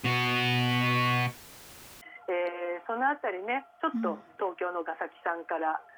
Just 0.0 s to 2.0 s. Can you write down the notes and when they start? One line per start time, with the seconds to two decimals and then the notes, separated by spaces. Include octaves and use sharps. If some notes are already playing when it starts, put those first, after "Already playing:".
0.04 B2 F#4